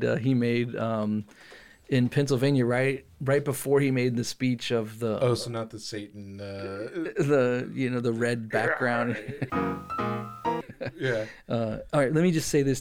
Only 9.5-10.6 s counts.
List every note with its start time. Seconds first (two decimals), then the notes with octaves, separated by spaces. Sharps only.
9.52 E2 C#3 F#3 A#3 D#6
9.90 E6
9.98 A#2 G#3 D#6
10.45 E3 A#3 A#5